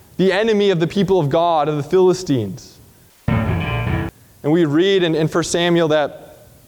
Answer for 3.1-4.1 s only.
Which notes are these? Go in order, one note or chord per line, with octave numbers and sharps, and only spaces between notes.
D2 A2
F2 E3 F#3 G#3
A#1 D3
C2 F2 G#2 E3